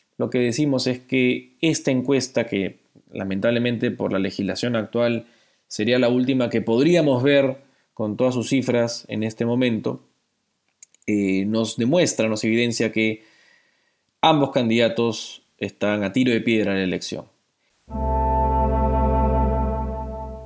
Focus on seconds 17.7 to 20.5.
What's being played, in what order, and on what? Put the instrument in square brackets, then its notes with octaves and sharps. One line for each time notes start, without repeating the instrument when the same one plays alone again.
[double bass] C2 A3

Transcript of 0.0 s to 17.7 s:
lo que decimos es que esta encuesta que lamentablemente por la legislación actual sería la última que podríamos ver con todas sus cifras en este momento, eh, nos demuestra, nos evidencia que ambos candidatos están a tiro de piedra en la elección.